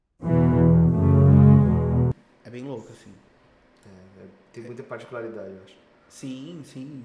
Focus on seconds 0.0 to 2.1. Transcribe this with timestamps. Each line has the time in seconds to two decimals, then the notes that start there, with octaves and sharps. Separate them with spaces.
0.23 E2 B2 E3
0.93 F#2 C#3 A3
1.28 G#3
1.63 E2 B2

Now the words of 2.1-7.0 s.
é bem louco assim. É, é, tem muita particularidade, eu acho. Sim, sim.